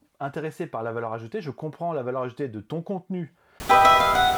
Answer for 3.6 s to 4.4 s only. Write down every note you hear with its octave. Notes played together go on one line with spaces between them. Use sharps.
G4 B4 D#5 E5
E5
F5
F#5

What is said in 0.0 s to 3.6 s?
intéressé par la valeur ajoutée, je comprends la valeur ajoutée de ton contenu